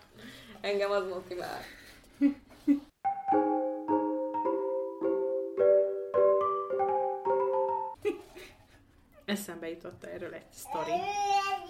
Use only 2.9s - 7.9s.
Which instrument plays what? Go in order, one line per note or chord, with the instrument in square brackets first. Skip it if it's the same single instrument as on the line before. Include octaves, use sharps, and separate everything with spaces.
[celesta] G5
G5
D#4 G#4 C5 G#5
D#4 G#4 C5 A#5
A#5
E4 G4 C5 B5
E4 G4 C5
G4 B4 D5
G4 B4 D5 C6
D6
G4 C5
G5
G#5
G4 C5 A#5
B5
A5
A#5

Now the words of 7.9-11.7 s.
Eszembe jutott erről egy sztori.